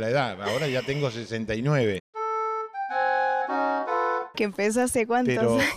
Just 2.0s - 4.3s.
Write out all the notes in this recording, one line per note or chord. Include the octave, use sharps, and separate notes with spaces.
A4
G5
C4 F#5 G#5
C#4 D#4 F#4
F4 A4 B4 F#5